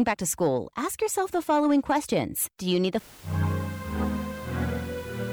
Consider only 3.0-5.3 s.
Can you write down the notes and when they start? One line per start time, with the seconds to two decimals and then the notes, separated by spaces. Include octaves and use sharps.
3.22 F#2 D#3 G#3 C#4 C5
3.81 D#2 D#3 G#3 B3
4.40 E2 B2 F#3 A#3 C#4 B4
5.00 A#2 G3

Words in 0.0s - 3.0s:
back to school, ask yourself the following questions. Do you need the